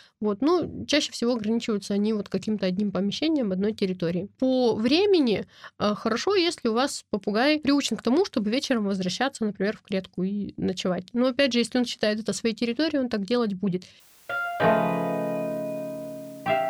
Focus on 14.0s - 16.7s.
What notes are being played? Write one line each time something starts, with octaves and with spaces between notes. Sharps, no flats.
F5
C#3 F3 A3 D#4 B4
G4 E5 F5